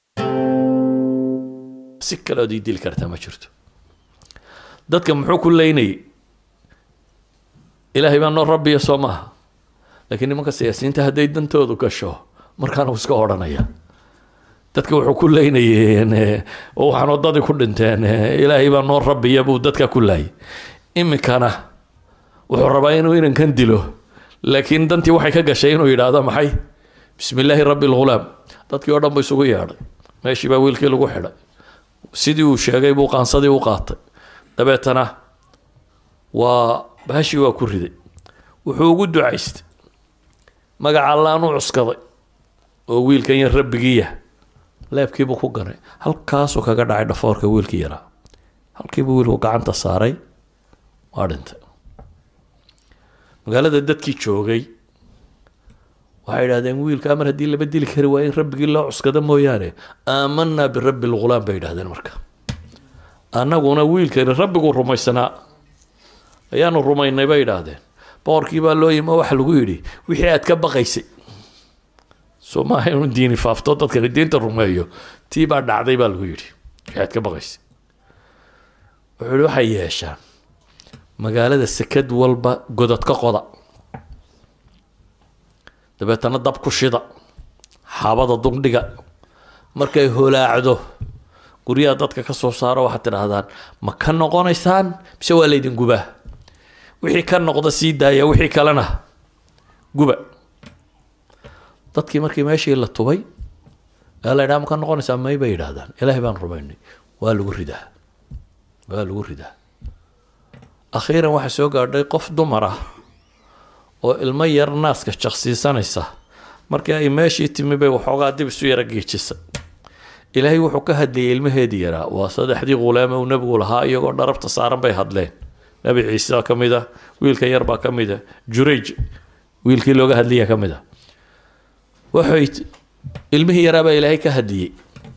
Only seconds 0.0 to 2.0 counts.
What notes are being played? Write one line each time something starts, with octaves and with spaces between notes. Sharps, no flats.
C3 A3 C4